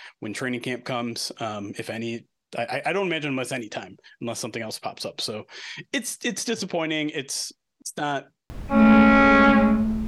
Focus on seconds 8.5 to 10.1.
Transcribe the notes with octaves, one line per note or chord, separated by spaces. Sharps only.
G#3 A3 C#4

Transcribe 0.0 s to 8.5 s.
when training camp comes, um, if any. I, I don't imagine miss any time unless something else pops up. So it's it's disappointing. It's it's not.